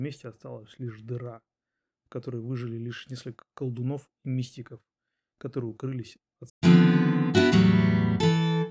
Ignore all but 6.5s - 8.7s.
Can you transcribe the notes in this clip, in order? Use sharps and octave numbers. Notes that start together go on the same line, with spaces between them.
D3 D#3 F3 B3 C4
B3 D4 E4 F#4 A4
E2 A2 F#3 G3 B3
E3 A4